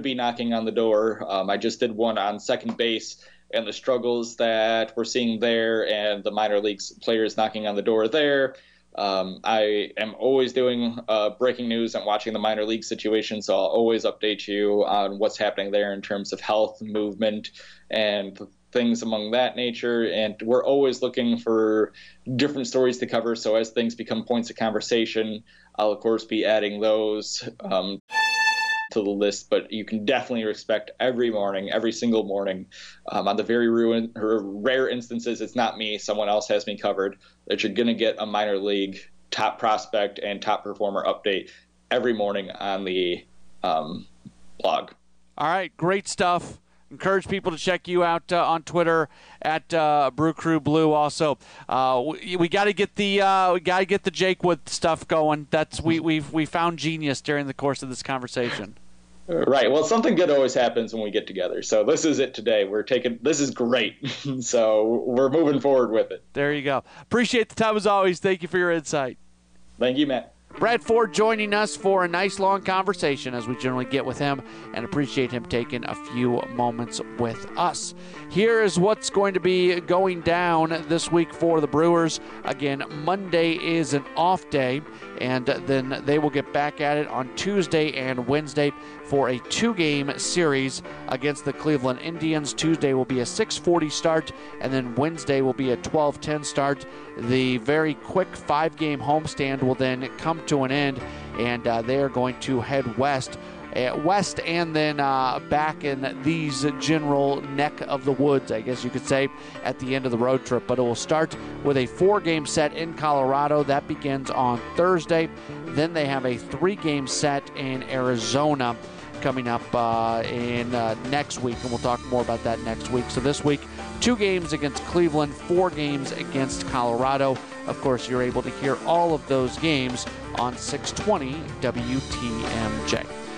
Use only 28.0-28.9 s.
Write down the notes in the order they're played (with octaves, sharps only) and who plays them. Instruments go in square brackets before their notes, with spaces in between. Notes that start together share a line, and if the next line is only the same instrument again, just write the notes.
[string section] A5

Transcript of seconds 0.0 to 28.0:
be knocking on the door. Um, I just did one on second base and the struggles that we're seeing there, and the minor leagues players knocking on the door there. Um, I am always doing uh, breaking news and watching the minor league situation, so I'll always update you on what's happening there in terms of health, movement, and things among that nature. And we're always looking for different stories to cover. So as things become points of conversation, I'll of course be adding those um,